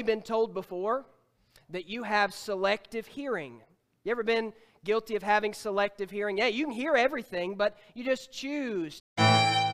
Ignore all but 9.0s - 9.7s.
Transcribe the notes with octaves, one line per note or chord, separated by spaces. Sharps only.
A2 E3 G5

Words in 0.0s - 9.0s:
been told before that you have selective hearing. You ever been guilty of having selective hearing. Yeah, you can hear everything, but you just choose